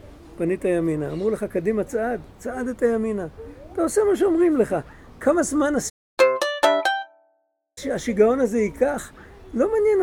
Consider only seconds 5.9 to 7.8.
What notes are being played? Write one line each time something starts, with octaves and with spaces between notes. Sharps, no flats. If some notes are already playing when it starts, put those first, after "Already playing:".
C3 C5
D5
G3 D4 E5
G5